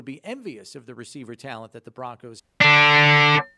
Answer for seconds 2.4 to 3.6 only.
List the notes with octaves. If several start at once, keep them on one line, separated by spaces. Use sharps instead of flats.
D3 D4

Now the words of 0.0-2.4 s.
be envious of the receiver talent that the Broncos